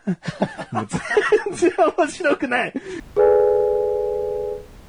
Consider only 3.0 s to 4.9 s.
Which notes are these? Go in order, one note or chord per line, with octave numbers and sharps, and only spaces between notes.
G#4 A4 B4 D5 G#5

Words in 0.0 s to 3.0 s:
もう全然面白くない。